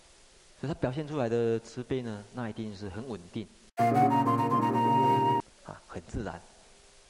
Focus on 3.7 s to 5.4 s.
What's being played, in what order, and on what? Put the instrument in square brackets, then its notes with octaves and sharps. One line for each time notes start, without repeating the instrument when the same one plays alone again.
[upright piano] A#2 [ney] F5
[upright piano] C#3
[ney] F#5
[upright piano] C#3
[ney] A#5
[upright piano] A#2 [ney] C6
[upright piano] A#2 [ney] A#5
[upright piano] A#2 [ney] C6
[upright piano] G#2 [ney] A#5
[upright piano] C3
[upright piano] A#2 [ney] A#5
[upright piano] C#3
C3
A#2
G#2